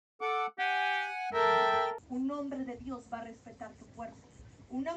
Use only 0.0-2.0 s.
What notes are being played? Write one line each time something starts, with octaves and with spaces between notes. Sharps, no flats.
A4 F#5 D6
G4 F#5 G#5
A4 A#4 E5 G5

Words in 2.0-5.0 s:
un hombre de Dios va a respetar tu cuerpo. Una